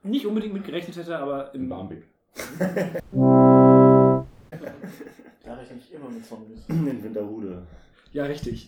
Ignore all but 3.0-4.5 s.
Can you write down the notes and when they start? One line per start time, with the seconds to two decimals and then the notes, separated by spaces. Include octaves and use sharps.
3.14 C3 G3 C4 E4